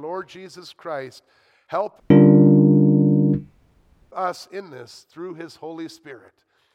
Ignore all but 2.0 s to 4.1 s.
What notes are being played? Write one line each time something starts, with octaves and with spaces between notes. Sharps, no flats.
D3 G3 C#4 D4 F4 A#4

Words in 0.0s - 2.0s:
Lord Jesus Christ help